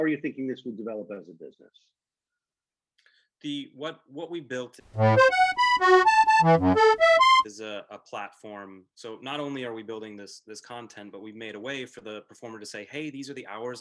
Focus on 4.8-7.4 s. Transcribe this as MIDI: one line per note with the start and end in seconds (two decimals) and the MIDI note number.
4.96 5.15 45
5.17 5.28 72
5.31 5.51 78
5.58 5.76 83
5.81 6.02 66
6.06 6.23 81
6.27 6.40 81
6.42 6.55 52
6.58 6.72 42
6.76 6.93 69
7.00 7.17 76
7.20 7.39 84